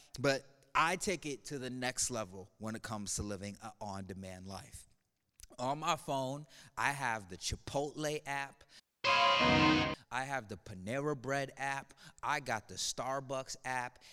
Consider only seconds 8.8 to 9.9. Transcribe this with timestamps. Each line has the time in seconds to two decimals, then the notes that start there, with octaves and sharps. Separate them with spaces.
9.05 C5 C#5 D#5 F5 B5 C6
9.39 C#2 F#2 D#3 B3 D#4